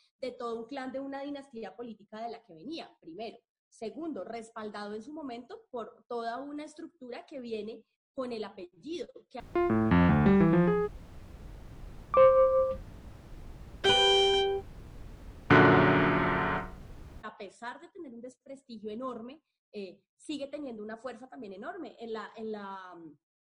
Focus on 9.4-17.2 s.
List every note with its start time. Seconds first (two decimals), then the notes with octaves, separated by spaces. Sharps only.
9.55 F4
9.70 A2
9.91 F2
10.09 D2
10.26 G3
10.40 E3
10.53 F3
10.67 G#4
12.14 C5 D6
13.84 G4 B4 G5
15.50 A#1 F#2 A#2 D3 F#3 F#6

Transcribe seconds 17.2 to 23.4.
a pesar de tener un desprestigio enorme, eh, sigue teniendo una fuerza también enorme. En la, en la mm,